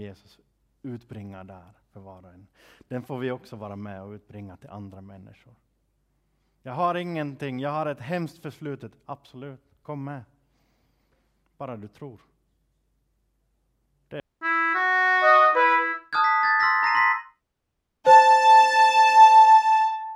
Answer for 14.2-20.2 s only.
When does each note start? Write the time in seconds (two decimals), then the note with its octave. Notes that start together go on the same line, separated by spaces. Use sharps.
14.43 E4
14.75 F#4
15.23 D#5
15.55 E4 B4
16.13 A5 D#6 F6 F#6 G#6
16.24 B6
16.43 G#6 A6
16.60 C6 E6 F6 A#6 B6
16.83 A#5 A#6 C7 D#7
16.95 C6 A#6 B6
18.07 C5 A5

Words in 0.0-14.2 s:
Jesus utbringar där för var och en, den får vi också vara med och utbringa till andra människor. Jag har ingenting, jag har ett hemskt förflutet, absolut, kom med. Bara du tror. Det